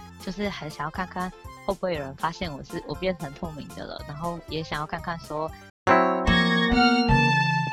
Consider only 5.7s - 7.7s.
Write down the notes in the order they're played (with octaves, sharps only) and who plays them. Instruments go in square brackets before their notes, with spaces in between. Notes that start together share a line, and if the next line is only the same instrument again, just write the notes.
[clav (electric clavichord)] F#3 C4 E4 [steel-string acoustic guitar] C#5
[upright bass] F3 [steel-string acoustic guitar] A#3 [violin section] C#6 G#6 A#6
[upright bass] B3 [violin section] F#5 F6
[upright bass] C#3 E3 [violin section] A5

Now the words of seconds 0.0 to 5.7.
就是很想要看看会不会有人发现我是我变成透明的了，然后也想要看看说，